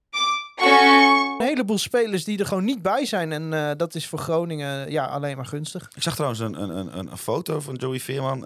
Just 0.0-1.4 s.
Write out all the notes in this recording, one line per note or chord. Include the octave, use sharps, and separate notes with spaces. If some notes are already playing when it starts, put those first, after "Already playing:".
D6
C#4 F#4 A4 C#6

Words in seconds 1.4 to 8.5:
een heleboel spelers die er gewoon niet bij zijn. En eh, dat is voor Groningen ja, alleen maar gunstig. Ik zag trouwens een, een, een, een foto van Joey Veerman.